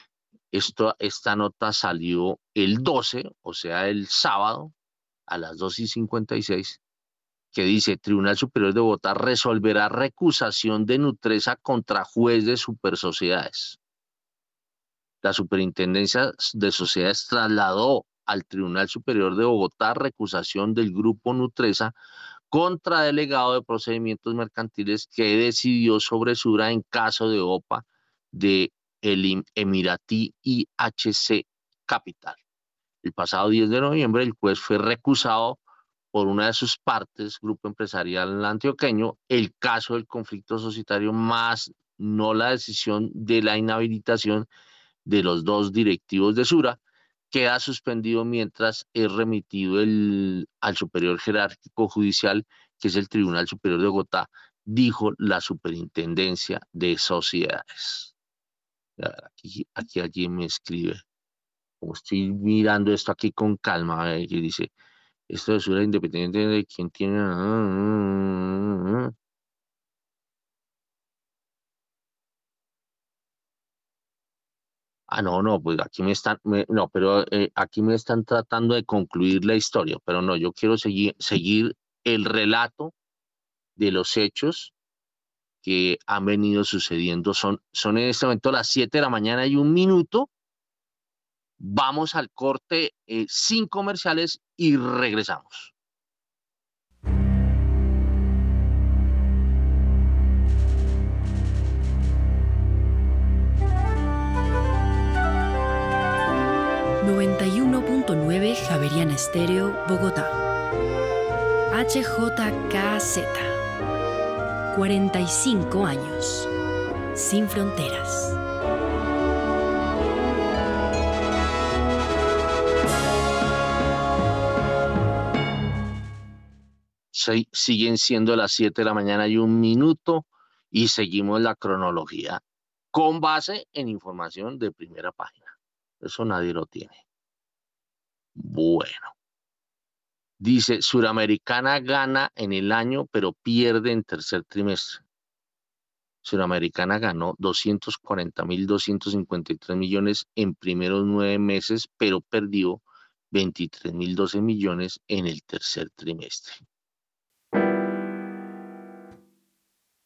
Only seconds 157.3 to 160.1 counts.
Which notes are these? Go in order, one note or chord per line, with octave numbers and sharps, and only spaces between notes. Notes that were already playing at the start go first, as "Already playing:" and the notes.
D#3 F3 G3 B3 E4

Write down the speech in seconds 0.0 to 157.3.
esto, esta nota salió el 12, o sea, el sábado a las 2 y 56, que dice, Tribunal Superior de Bogotá resolverá recusación de Nutresa contra juez de supersociedades la Superintendencia de Sociedades trasladó al Tribunal Superior de Bogotá recusación del grupo Nutresa contradelegado de procedimientos mercantiles que decidió sobre Sura en caso de OPA de el Emiratí IHC Capital. El pasado 10 de noviembre el juez fue recusado por una de sus partes, Grupo Empresarial Antioqueño, el caso del conflicto societario más no la decisión de la inhabilitación de los dos directivos de Sura, queda suspendido mientras es remitido el, al Superior Jerárquico Judicial, que es el Tribunal Superior de Bogotá, dijo la Superintendencia de Sociedades. Aquí, aquí alguien me escribe, como estoy mirando esto aquí con calma, que dice, esto es Sura independiente de quien tiene... Ah, ah, no, no, pues aquí me están, no, pero eh, aquí me están tratando de concluir la historia, pero no, yo quiero seguir, seguir el relato de los hechos que han venido sucediendo. Son, son en este momento las 7 de la mañana y un minuto. Vamos al corte eh, sin comerciales y regresamos. 91.9 Javeriana Estéreo, Bogotá. HJKZ. 45 años. Sin fronteras. Siguen siendo las 7 de la mañana y un minuto y seguimos la cronología con base en información de primera página. Eso nadie lo tiene. Bueno. Dice, Suramericana gana en el año, pero pierde en tercer trimestre. Suramericana ganó 240.253 millones en primeros nueve meses, pero perdió 23.012 millones en el tercer trimestre.